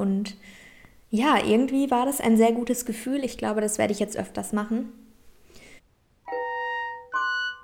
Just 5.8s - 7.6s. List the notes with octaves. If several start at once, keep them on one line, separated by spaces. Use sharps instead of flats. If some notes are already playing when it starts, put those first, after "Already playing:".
B4 G5 A#5
C6 D6 F#6